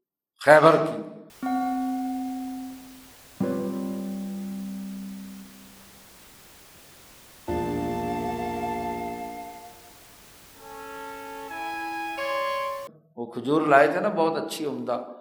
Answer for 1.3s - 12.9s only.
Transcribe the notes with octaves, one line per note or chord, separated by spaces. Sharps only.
C4 F#5
G3 C4 F4 B4 C#5 D5
E1 A#1 F3 D4 A#4 F5 A5
C#4 A4
E4 G#5
G3 C#5 D5 C6